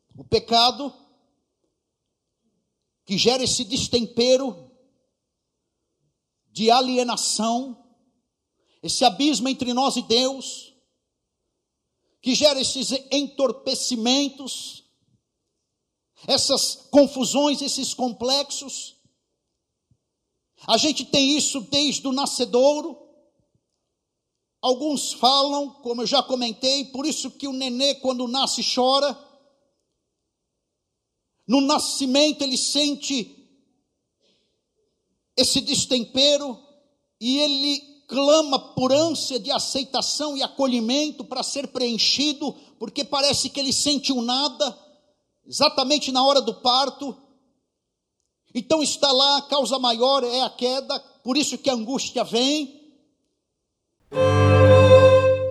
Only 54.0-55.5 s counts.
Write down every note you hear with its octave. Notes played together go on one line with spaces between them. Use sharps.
G2 D3 C5
C5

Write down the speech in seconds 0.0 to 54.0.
o pecado que gera esse destempero de alienação, esse abismo entre nós e Deus, que gera esses entorpecimentos, essas confusões, esses complexos. A gente tem isso desde o nascedouro. Alguns falam, como eu já comentei, por isso que o nenê, quando nasce, chora no nascimento ele sente esse destempero e ele clama por ânsia de aceitação e acolhimento para ser preenchido, porque parece que ele sente um nada, exatamente na hora do parto. Então está lá, a causa maior é a queda, por isso que a angústia vem.